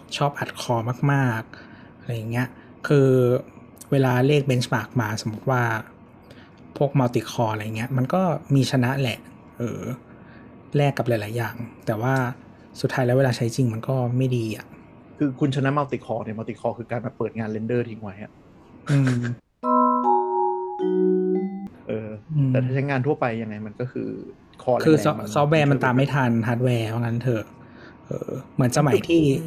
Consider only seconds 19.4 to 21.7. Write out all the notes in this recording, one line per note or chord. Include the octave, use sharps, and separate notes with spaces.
B3 B4 D#5 B5 C6 E6
F#4 G#5 A#5
F#3 D#4 F#4
G3